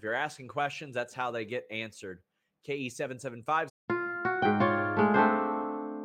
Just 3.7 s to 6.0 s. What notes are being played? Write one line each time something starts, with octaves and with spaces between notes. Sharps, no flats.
F4
F#4
G#2 G5
F4 C#5 D5
G#3 A3
A3 C4 D4 C5